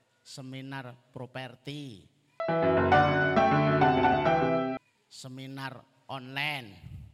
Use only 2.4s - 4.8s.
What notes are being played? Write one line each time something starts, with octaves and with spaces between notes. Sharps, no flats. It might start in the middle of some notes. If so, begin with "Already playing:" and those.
Already playing: E5
E3
F#2
F#1
D3 D5 F#5
F#2
F#2
A3 E5 G5
D3
F#2
C3 F#5 A5
D2
F#5 A5
D2
E3 E5 G5
C3